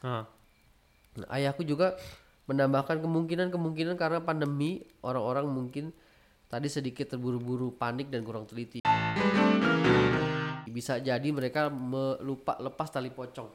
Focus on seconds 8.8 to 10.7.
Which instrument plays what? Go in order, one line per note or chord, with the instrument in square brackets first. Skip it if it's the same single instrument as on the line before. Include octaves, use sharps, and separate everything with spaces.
[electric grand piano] A1 A5
G3 G#3 B4
G3 A3 C4 D4
C#3 E3 A#3 F6
D2 B2 D3 F#3 G3 B3
C3 D#3